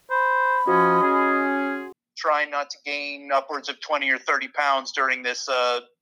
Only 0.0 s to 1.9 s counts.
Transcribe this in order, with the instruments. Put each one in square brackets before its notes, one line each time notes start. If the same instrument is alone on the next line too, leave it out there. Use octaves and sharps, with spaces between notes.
[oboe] C5 [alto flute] B5
[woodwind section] F3 C#4 [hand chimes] F#4 [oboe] D#5
[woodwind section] C#4 G#4